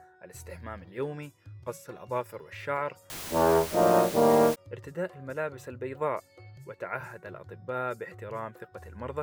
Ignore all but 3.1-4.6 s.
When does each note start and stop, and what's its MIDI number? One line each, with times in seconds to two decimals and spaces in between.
3.32 3.60 40
3.73 4.04 45
3.73 4.04 53
3.73 4.04 54
3.73 4.04 58
3.73 4.04 62
3.73 4.04 63
4.14 4.47 45
4.14 4.47 51
4.14 4.47 55
4.14 4.47 58